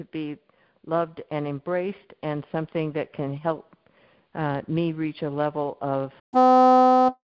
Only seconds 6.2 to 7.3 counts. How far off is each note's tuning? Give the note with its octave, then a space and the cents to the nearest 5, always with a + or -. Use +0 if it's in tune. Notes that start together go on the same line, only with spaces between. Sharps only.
C4 -45